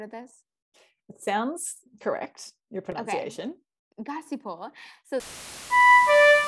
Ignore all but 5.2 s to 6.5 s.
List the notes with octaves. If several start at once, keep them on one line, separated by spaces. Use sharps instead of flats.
B5
D5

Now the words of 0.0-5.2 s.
of this? It sounds correct, your pronunciation. Okay. Gossypol. So